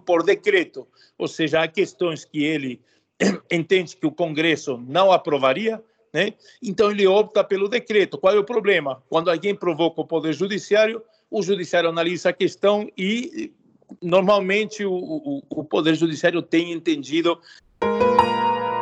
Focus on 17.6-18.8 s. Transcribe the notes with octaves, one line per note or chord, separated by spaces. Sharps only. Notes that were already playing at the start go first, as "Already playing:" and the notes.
G#3 A#4
A#2 B4
A#2 A#5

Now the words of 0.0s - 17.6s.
por decreto, ou seja, há questões que ele entende que o Congresso não aprovaria, né? Então ele opta pelo decreto. Qual é o problema? Quando alguém provoca o poder judiciário, o judiciário analisa a questão e normalmente o, o, o, Poder Judiciário tem entendido